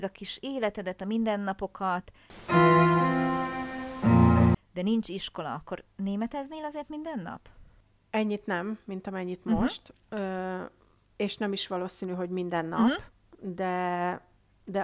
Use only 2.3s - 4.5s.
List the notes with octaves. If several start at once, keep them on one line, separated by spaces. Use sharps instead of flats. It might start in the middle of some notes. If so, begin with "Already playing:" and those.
E3 F4
C4
F2 A#2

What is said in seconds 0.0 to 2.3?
a kis életedet, a mindennapokat,